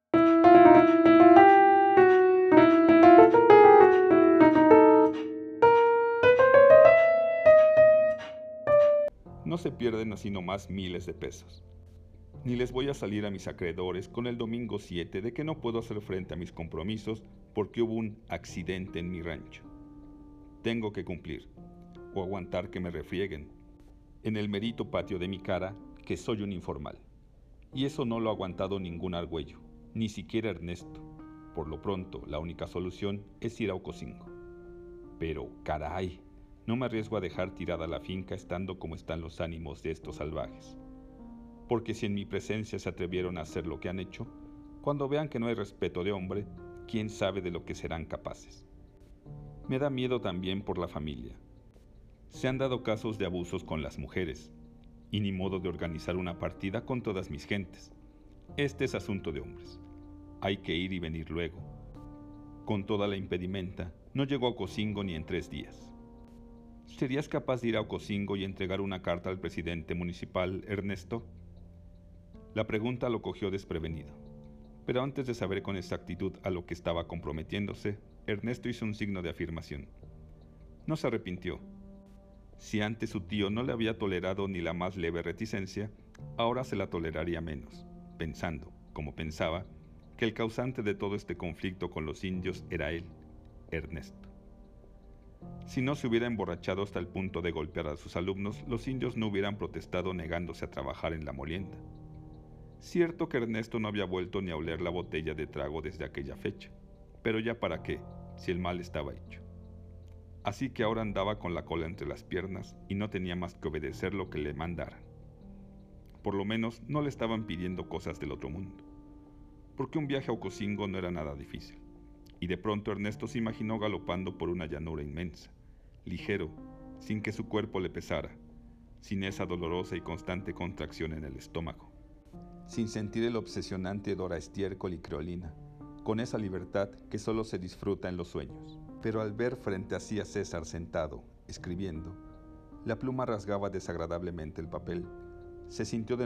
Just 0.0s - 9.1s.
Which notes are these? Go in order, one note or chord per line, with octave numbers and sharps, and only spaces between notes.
E4
F4
E4
D#4
E4
E4
F4
G4
F#4
D#4
E4
E4
F4
A4
A#4
G#4
G4
F#4
E4
D#4
D#4
A4
A#4
B4
C5
C#5
D#5
E5
D#5
D#5
D5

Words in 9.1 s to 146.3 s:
no se pierden así nomás miles de pesos. Ni les voy a salir a mis acreedores con el domingo 7 de que no puedo hacer frente a mis compromisos porque hubo un accidente en mi rancho. Tengo que cumplir, o aguantar que me refrieguen, en el merito patio de mi cara que soy un informal. Y eso no lo ha aguantado ningún argüello, ni siquiera Ernesto. Por lo pronto, la única solución es ir a Ocosingo. Pero, caray, no me arriesgo a dejar tirada la finca estando como están los ánimos de estos salvajes. Porque si en mi presencia se atrevieron a hacer lo que han hecho, cuando vean que no hay respeto de hombre, quién sabe de lo que serán capaces. Me da miedo también por la familia. Se han dado casos de abusos con las mujeres, y ni modo de organizar una partida con todas mis gentes. Este es asunto de hombres. Hay que ir y venir luego. Con toda la impedimenta, no llegó a Cocingo ni en tres días. ¿Serías capaz de ir a Ocosingo y entregar una carta al presidente municipal, Ernesto? La pregunta lo cogió desprevenido. Pero antes de saber con exactitud a lo que estaba comprometiéndose, Ernesto hizo un signo de afirmación. No se arrepintió, Si antes su tío no le había tolerado ni la más leve reticencia, ahora se la toleraría menos, pensando, como pensaba, que el causante de todo este conflicto con los indios era él, Ernesto. Si no se hubiera emborrachado hasta el punto de golpear a sus alumnos, los indios no hubieran protestado negándose a trabajar en la molienda. Cierto que Ernesto no había vuelto ni a oler la botella de trago desde aquella fecha, pero ya para qué, si el mal estaba hecho. Así que ahora andaba con la cola entre las piernas y no tenía más que obedecer lo que le mandaran. Por lo menos no le estaban pidiendo cosas del otro mundo, porque un viaje a Ocosingo no era nada difícil y de pronto Ernesto se imaginó galopando por una llanura inmensa, ligero, sin que su cuerpo le pesara, sin esa dolorosa y constante contracción en el estómago, sin sentir el obsesionante olor a estiércol y creolina, con esa libertad que solo se disfruta en los sueños. Pero al ver frente a sí a César sentado, escribiendo, la pluma rasgaba desagradablemente el papel, se sintió de